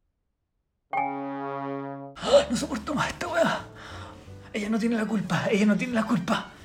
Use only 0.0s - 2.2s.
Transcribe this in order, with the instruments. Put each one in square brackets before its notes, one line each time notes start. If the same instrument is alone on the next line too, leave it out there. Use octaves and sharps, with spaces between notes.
[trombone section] C#3 [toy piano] G5 G#5